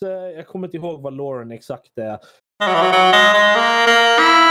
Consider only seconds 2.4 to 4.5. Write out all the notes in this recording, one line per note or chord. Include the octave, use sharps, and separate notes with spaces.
G#3
F#3
E3
F#3
F#3
G#3
G#3
A#3
A#3
E4